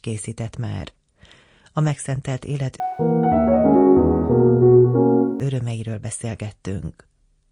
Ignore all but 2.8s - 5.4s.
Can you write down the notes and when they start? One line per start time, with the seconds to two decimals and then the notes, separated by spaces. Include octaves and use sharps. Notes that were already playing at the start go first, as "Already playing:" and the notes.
Already playing: F#5
2.99 E3 A#3
3.23 F#5
3.31 D#2 E5
3.47 C#5
3.53 D#5
3.64 D#3 G#3 C#4
3.75 F#4
3.96 E2 G#4
4.29 B2 A#3
4.61 B2 F#4
4.84 F#4
4.93 A#3 C#4